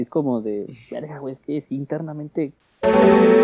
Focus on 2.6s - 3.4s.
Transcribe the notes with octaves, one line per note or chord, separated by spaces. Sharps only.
F#3 A3 C#5
G3 B3
F#3 A3 G4
G3 B3
A4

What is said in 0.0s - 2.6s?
es como de, verga, güey, es que es internamente